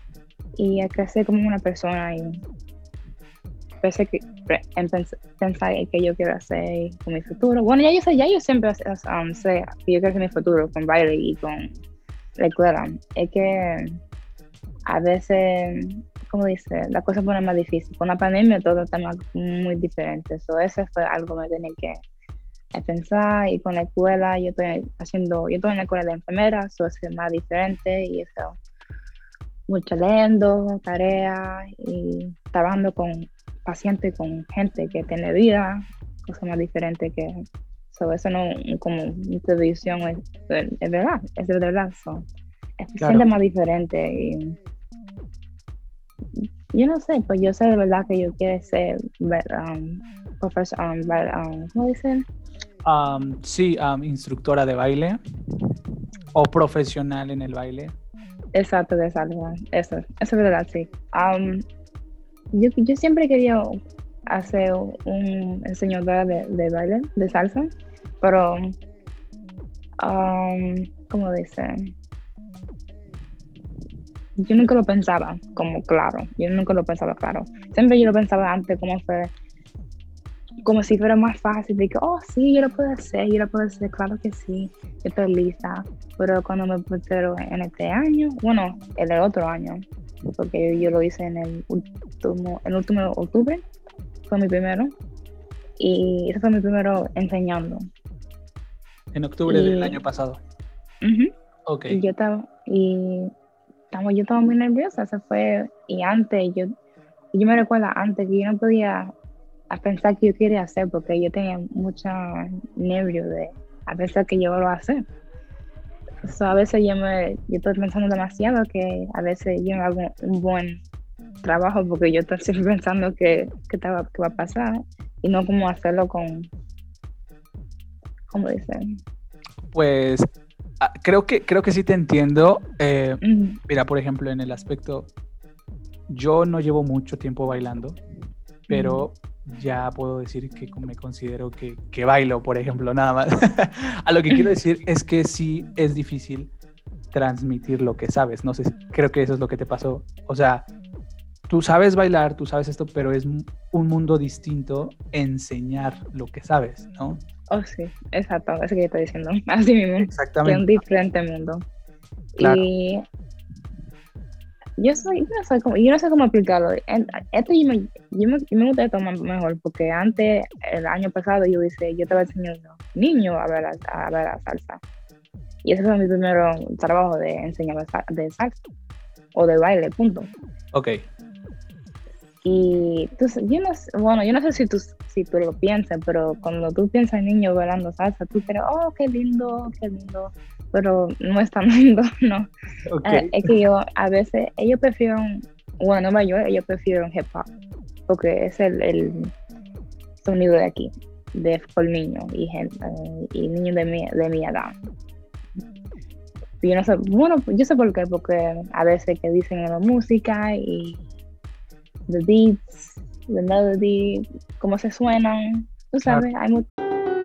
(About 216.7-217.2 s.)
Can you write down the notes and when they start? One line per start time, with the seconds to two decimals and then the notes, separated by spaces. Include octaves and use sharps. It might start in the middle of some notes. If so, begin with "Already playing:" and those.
216.78 G4
216.91 G4
217.06 F#4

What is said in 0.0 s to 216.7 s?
y crecer como una persona y pensé que, en pensar que yo quiero hacer con mi futuro. Bueno, ya yo sé, ya yo siempre um, sé que yo quiero hacer mi futuro con Riley y con la. Es que a veces como dice, la cosa pone más difícil. Con la pandemia todo está muy diferente. So, eso fue algo que me tenía que pensar. Y con la escuela, yo estoy haciendo, yo estoy en la escuela de enfermera, eso es más diferente. Y eso, mucho leyendo, tareas y trabajando con pacientes, con gente que tiene vida, cosa más diferente que so, eso no como televisión es, es, verdad, es de verdad. So, es más diferente y yo no sé, pues yo sé de verdad que yo quiero ser um, profesor, um, um, ¿cómo dicen? Um, sí, instructora de baile o profesional en el baile. Exacto, exacto. Eso, eso es verdad, sí. yo, yo siempre quería hacer un enseñadora de, de baile, de salsa, pero, ¿cómo dicen? Yo nunca lo pensaba como claro, yo nunca lo pensaba claro. Siempre yo lo pensaba antes como fue, como si fuera más fácil, de que, oh, sí, yo lo puedo hacer, yo lo puedo hacer, claro que sí, yo estoy lista. Pero cuando me puse en este año, bueno, en el otro año, porque yo, lo hice en el último, el último octubre, fue mi primero, y ese fue mi primero enseñando. En octubre del año pasado. Ok. Y yo estaba, y yo estaba muy nerviosa, se fue, y antes, yo, yo me recuerdo antes que yo no podía pensar que yo quería hacer porque yo tenía mucho nervio de a pensar que yo lo voy a hacer. a veces yo me yo estoy pensando demasiado que a veces yo no hago un buen trabajo porque yo estoy siempre pensando que, que, que va a pasar y no como hacerlo con, ¿cómo dicen? Pues creo que, creo que sí te entiendo. Eh, mira, por ejemplo, en el aspecto, yo no llevo mucho tiempo bailando, pero ya puedo decir que me considero que, que bailo, por ejemplo, nada más. A lo que quiero decir es que sí es difícil transmitir lo que sabes. No sé, creo que eso es lo que te pasó. O sea, tú sabes bailar, tú sabes esto, pero es un mundo distinto enseñar lo que sabes, ¿no? Oh, sí, exacto, eso que yo estoy diciendo. Así mismo. Exactamente. Es un diferente mundo. Y yo soy, yo no sé cómo, yo no sé cómo explicarlo. Esto yo me, yo me, yo me gusta tomar mejor porque antes, el año pasado, yo hice, yo estaba enseñando niños a ver, a ver la salsa. Y ese fue mi primer trabajo de enseñar de salsa o de baile, punto. Ok. Y entonces, yo no sé, bueno, yo no sé si tú, si tú lo piensas, pero cuando tú piensas en niños bailando salsa, tú crees, oh, qué lindo, qué lindo, pero no es tan lindo, no. Eh, es que yo, a veces, ellos prefieren, bueno, no yo, ellos prefieren hip hop, porque es el, el sonido de aquí, de por niños y, gente, y niños de mi, de mi edad. Yo no sé, bueno, yo sé por qué, porque a veces que dicen la música y the beats, the melody, cómo se suenan, tú sabes, hay